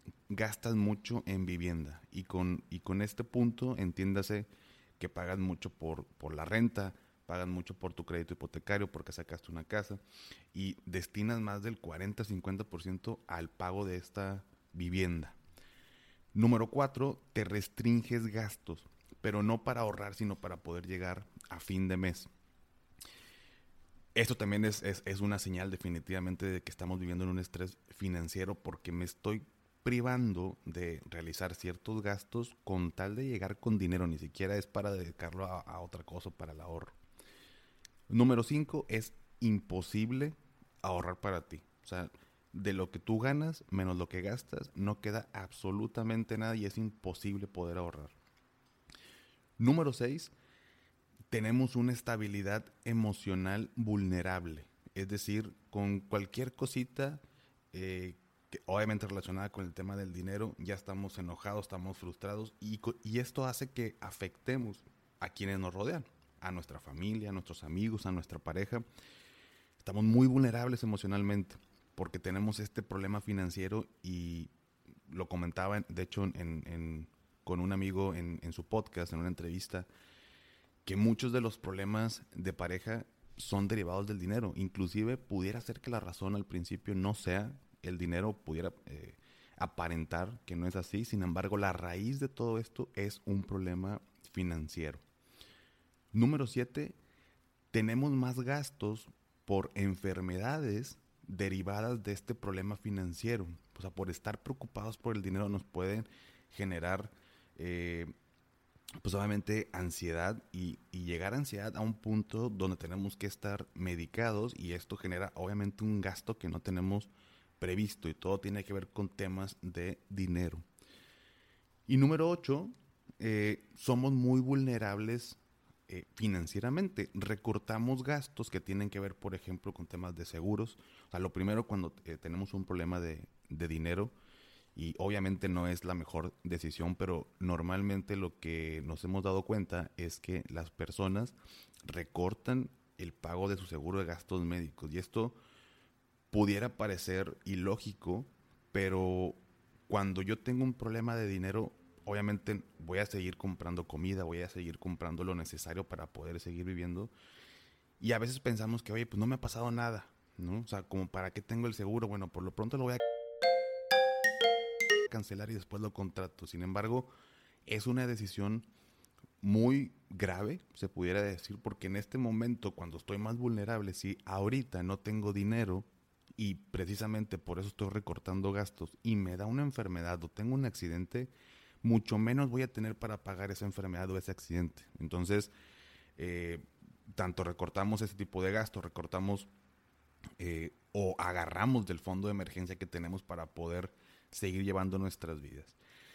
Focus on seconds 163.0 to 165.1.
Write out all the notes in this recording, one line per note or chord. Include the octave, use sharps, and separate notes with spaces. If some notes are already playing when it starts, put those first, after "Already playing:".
Already playing: A#4 D5 F5
C5 F5
C5 G5 G#6
A#6
A#4 F5
C7
G#4 A#6